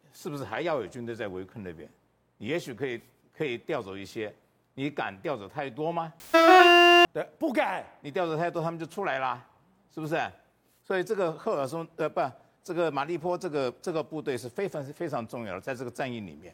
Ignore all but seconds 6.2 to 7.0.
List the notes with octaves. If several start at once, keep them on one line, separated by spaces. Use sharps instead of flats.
E4
F#4
F4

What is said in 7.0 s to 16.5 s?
对，不敢。你调走太多，他们就出来了，是不是？所以这个赫尔松呃不，这个马利坡这个这个部队是非常非常重要的，在这个战役里面。